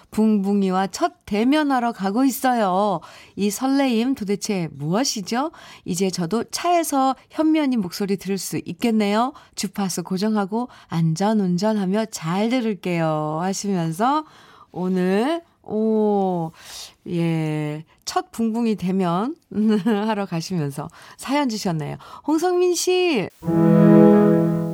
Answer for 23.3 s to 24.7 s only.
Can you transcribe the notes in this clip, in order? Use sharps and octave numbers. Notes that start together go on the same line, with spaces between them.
E3 G#3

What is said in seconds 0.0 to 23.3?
붕붕이와 첫 대면하러 가고 있어요. 이 설레임 도대체 무엇이죠? 이제 저도 차에서 현면이 목소리 들을 수 있겠네요. 주파수 고정하고 안전 운전하며 잘 들을게요. 하시면서 오늘 오, 예. 첫 붕붕이 되면 하러 가시면서 사연 주셨네요. 홍성민 씨,